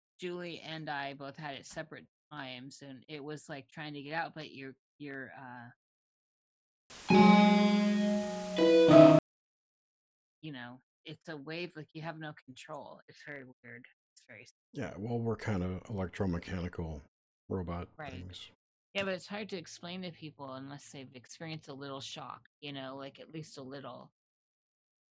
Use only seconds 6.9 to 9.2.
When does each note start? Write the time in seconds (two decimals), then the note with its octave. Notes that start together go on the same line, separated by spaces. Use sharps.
7.10 F#3 G#3 D#5 G#5
8.58 E4 B4
8.88 D#3 C#4 D#4 D#5 E5